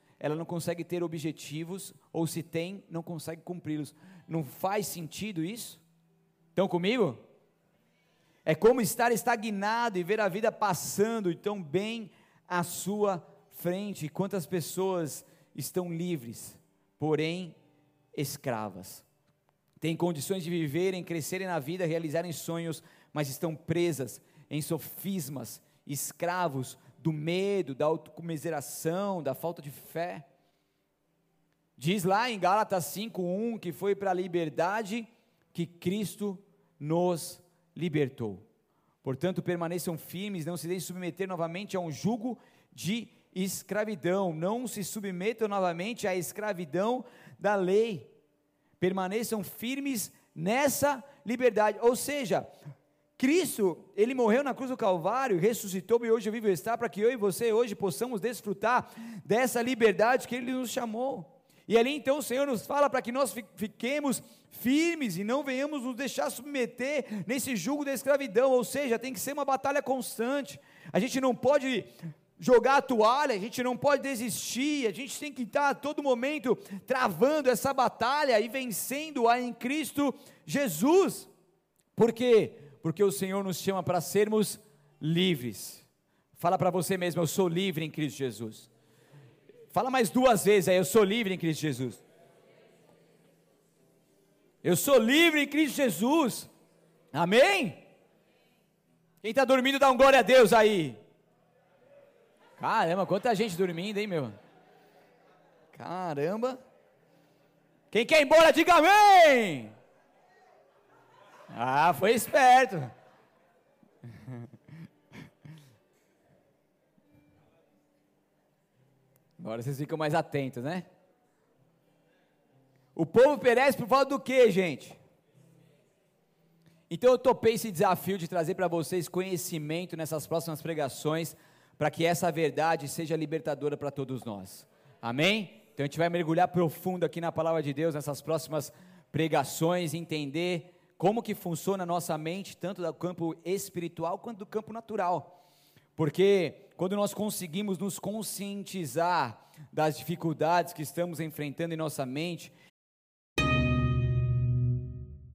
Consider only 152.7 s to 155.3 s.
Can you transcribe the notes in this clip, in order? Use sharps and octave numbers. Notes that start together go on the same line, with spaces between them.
D#1 C#2 B2 C#4 D#5